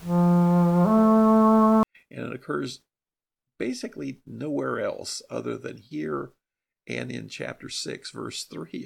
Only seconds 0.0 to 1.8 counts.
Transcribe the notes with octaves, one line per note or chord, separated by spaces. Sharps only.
F3
A3